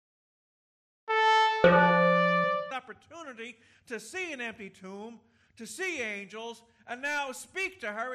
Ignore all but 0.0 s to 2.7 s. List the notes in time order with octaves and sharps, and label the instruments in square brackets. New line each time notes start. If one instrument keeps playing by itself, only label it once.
[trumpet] A4
[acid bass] F3 [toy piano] C5 [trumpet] D5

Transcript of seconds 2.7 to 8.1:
opportunity to see an empty tomb to see angels and now speak to her,